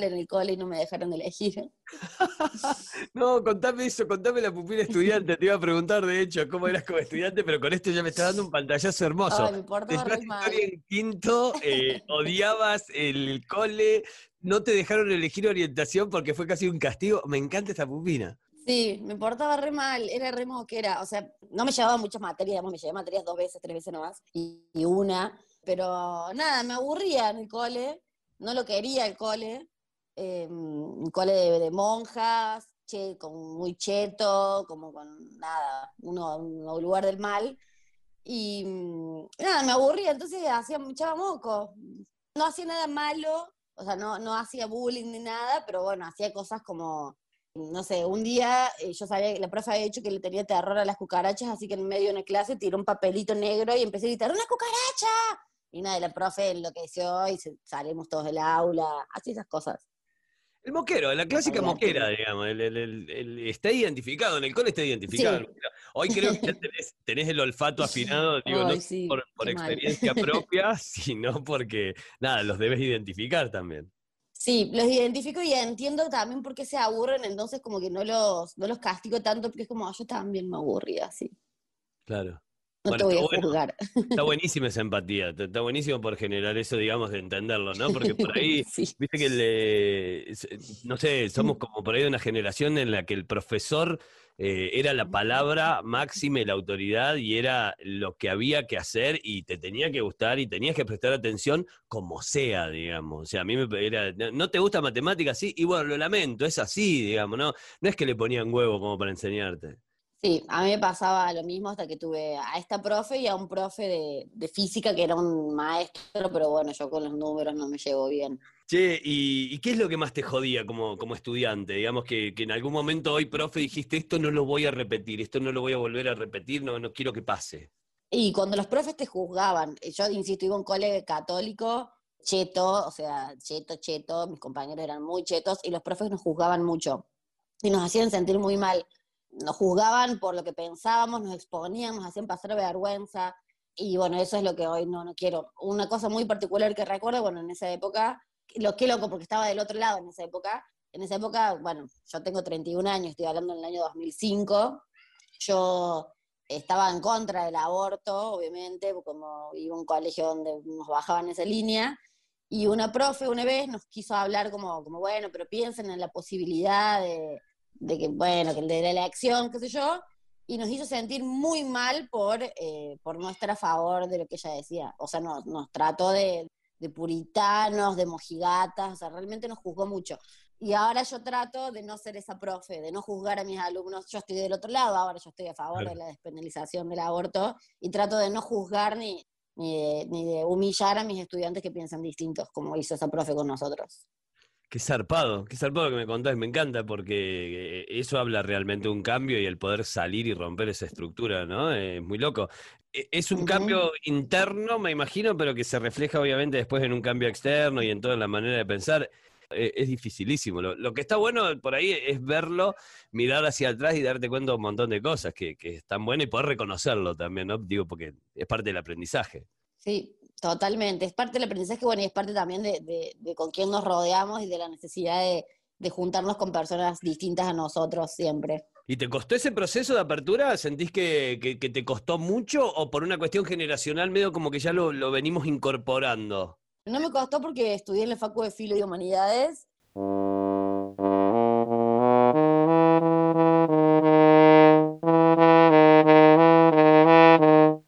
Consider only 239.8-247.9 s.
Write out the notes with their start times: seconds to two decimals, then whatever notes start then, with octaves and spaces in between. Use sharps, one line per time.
239.97 G2
240.99 G2
241.32 A#2
241.66 A#2
241.99 B2
242.33 D#3
242.66 E3
243.01 E3
243.34 E3
243.68 D#3
244.01 D#3
245.03 E3
245.37 E3
245.70 D#3
246.04 D#3
246.37 E3
246.71 D#3
247.05 E3
247.38 D#3